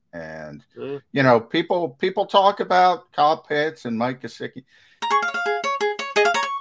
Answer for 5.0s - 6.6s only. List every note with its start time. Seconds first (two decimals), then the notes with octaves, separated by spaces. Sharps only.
5.02 A#5
5.10 G#4 C#6
5.22 F5
5.28 C#5
5.34 F5
5.46 G#4
5.64 C#5
5.81 G#4
5.99 C#5
6.16 G#4 D#5
6.25 F5
6.34 C#5 A#5
6.43 C#6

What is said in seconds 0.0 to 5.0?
And mm. you know, people people talk about Kyle Pitts and Mike Gesicki.